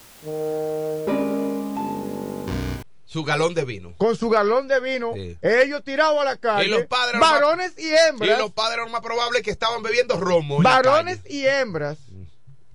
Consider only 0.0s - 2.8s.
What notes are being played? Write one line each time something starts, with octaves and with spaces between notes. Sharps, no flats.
D#3
G#3 C#4 A#4 B4 D5
G1 A5
B1 F#2